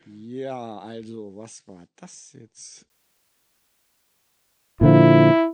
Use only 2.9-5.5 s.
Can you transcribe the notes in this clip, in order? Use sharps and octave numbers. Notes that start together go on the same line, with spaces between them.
A#2 D3 F3 E4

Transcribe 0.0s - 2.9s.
Ja, also, was war das jetzt?